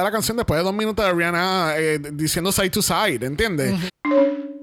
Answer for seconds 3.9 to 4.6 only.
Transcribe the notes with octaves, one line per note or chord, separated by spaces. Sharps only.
D4
C#5
C#4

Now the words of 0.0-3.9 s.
la canción después de dos minutos de Rihanna eh, diciendo side to side, ¿entiendes?